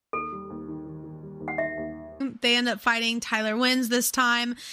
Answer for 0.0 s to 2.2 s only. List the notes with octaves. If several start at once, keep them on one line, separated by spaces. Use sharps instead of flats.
D#2 A4
G3
D#2
D#3
D#3
D#3
G3
D#2
F#5
D#3 E5
D#2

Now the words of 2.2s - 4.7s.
They end up fighting. Tyler wins this time.